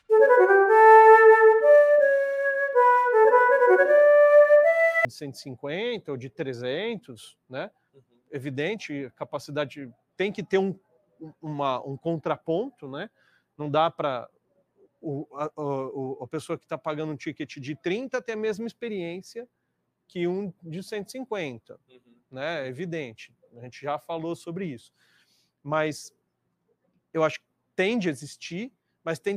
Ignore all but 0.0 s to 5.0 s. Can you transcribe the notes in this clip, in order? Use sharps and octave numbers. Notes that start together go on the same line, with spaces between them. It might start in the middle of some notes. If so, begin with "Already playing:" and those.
A4
C#5
B4
F#4
G4
A4
D5
C#5
B4
A4
C#5
B4
C#5
B4
F#4
C#5
D5
E5